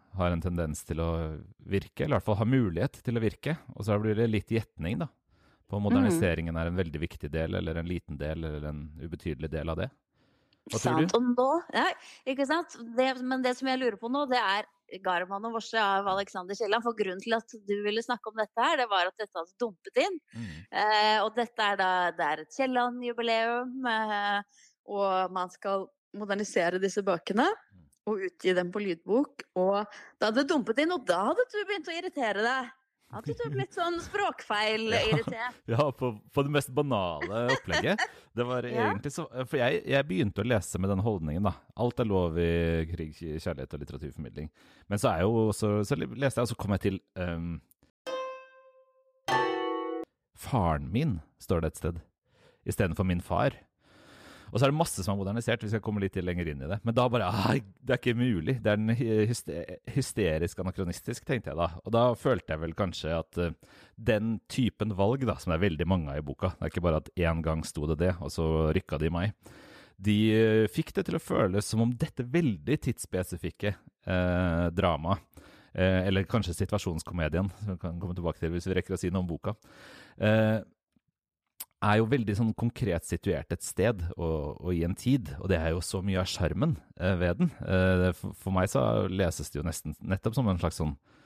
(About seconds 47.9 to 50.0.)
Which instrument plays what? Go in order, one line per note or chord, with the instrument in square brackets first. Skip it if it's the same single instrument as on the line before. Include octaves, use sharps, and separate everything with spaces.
[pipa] C5
[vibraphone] E4 A#4 B4 [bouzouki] F#4 [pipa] G4 A5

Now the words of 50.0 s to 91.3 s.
Faren min, står det et sted. Istedenfor min far. Og så er det masse som er modernisert, vi skal komme litt lenger inn i det. Men da bare Det er ikke mulig. Det er hysterisk anakronistisk, tenkte jeg da. Og da følte jeg vel kanskje at uh, den typen valg, da, som det er veldig mange av i boka Det er ikke bare at én gang sto det det, og så rykka det i meg. De uh, fikk det til å føles som om dette veldig tidsspesifikke eh, dramaet eller kanskje situasjonskomedien, som vi kan komme tilbake til hvis vi rekker å si noe om boka, er jo veldig sånn konkret situert et sted og, og, i en tid, og det er jo så mye av sjarmen eh, ved den. Eh, for, for, meg så leses det jo nesten nettopp som en slags sånn